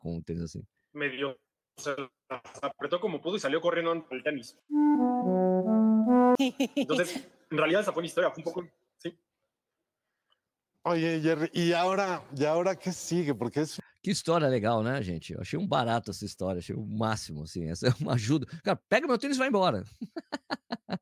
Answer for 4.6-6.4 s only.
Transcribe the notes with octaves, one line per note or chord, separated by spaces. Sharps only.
D4
B3
F#3
A3
B3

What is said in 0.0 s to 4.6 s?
com o tênis assim. Medio se las apretó como pudo y salió corriendo en el tenis.